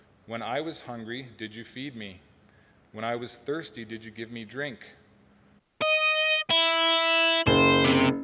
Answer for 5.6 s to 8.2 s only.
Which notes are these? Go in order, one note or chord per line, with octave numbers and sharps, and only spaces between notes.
D#5
E4
F#1 C5
C3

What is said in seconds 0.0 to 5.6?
When I was hungry, did you feed me? When I was thirsty, did you give me drink?